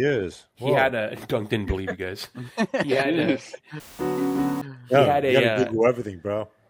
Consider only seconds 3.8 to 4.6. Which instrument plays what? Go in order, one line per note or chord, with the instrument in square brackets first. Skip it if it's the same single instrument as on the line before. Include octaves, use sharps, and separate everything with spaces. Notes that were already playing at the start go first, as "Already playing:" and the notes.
[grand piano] D3 F#3 B3 F#4 [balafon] D4
[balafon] C#4
[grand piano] D3 F#3 B3 F#4 [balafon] C#4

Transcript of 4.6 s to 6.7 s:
he had you a gotta uh, Google everything, bro.